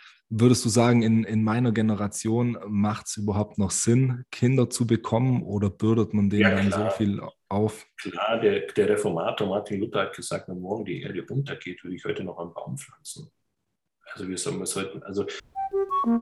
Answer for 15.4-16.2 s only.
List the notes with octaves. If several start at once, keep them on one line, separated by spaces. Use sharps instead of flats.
G5
G4
C#6
A#3